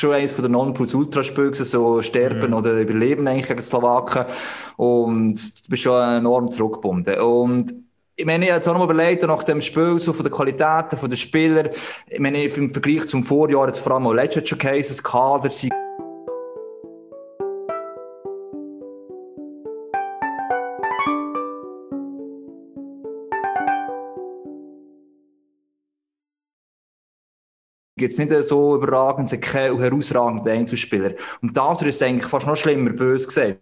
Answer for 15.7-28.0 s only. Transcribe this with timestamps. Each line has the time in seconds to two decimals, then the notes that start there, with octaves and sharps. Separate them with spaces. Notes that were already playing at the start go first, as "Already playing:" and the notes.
15.71 G4 G5
15.99 E4
16.28 B4
16.56 A4
16.84 E4
17.12 C#5
17.40 G4
17.69 E4 E5
17.97 B4
18.25 G4
18.53 D4
18.81 B4
19.10 F#4
19.37 D4
19.65 A4
19.94 G4 G5
20.22 C#4 A5
20.39 G5
20.50 B4 F#5
20.79 G4 A5
20.91 B5
20.99 C#6
21.06 D4 D6
21.35 B4 D6
21.63 F#4
21.92 C#4
22.19 A4
22.48 E4
22.76 C#4
23.04 A4
23.32 G4 A5
23.44 G5
23.56 D4 F#5
23.67 G5
23.88 B4
24.17 F#4
24.45 D4